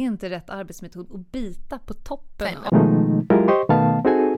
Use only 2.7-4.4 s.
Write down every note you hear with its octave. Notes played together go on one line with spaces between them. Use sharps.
B2 D#3 F3 G#3 A3 D#4
F#3 G#3 E4 F4 G4 A#4
G4 C5 D#5 C6 C#6
B2 D#3 A3 B3 F5 A5
C4 D#4 F#4 G#4 A4 G#5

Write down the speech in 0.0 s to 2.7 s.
inte rätt arbetsmetod att bita på toppen Nej,